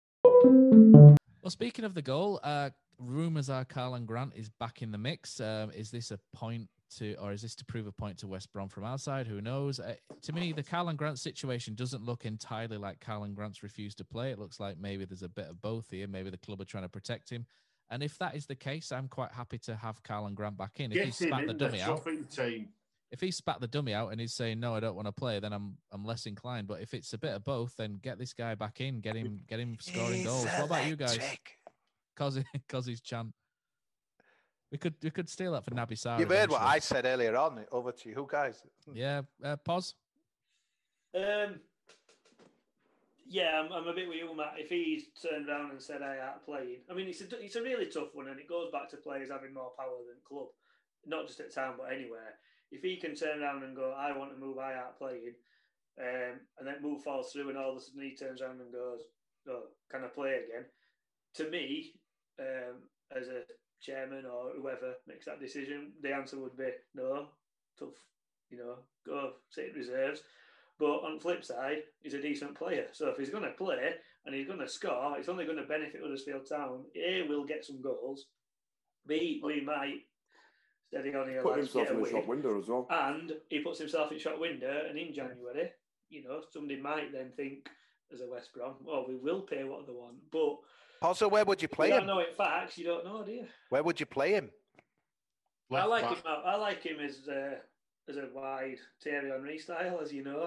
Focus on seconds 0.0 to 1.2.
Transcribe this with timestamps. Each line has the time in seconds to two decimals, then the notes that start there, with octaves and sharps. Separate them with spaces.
0.25 B4
0.44 C4
0.72 A3
0.94 D3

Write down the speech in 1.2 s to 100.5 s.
Well, speaking of the goal, uh, rumors are Karlan Grant is back in the mix. Um, is this a point to, or is this to prove a point to West Brom from outside? Who knows? Uh, to me, the Karlan Grant situation doesn't look entirely like Karlan Grant's refused to play. It looks like maybe there's a bit of both here. Maybe the club are trying to protect him. And if that is the case, I'm quite happy to have Karlan Grant back in. If he spat the dummy out, team. if he spat the dummy out and he's saying no, I don't want to play, then I'm I'm less inclined. But if it's a bit of both, then get this guy back in, get him get him scoring he's goals. What about you guys? Cause cause he's champ. We could we could steal that for Naby Sarr. You've heard what I said earlier on. Over to you, who guys? Yeah, uh, pause. Um, yeah, I'm, I'm a bit with you, Matt. If he's turned around and said I ain't playing, I mean, it's a it's a really tough one, and it goes back to players having more power than club, not just at town but anywhere. If he can turn around and go, I want to move, I ain't playing, um, and that move falls through, and all of a sudden he turns around and goes, "Oh, can I play again?" To me, um, as a chairman or whoever makes that decision, the answer would be no, tough, you know, go sit in reserves. But on the flip side, he's a decent player. So if he's going to play and he's going to score, it's only going to benefit Huddersfield Town. A, we'll get some goals. B, we might steady on here. Put himself in the shop window as well. And he puts himself in shot window. And in January, you know, somebody might then think, as a West Brom, well, we will pay what they want. But also, where would you play you him? don't know it facts. You don't know, do you? Where would you play him? I like back. him. I like him as uh, as a wide Thierry Henry style, as you know.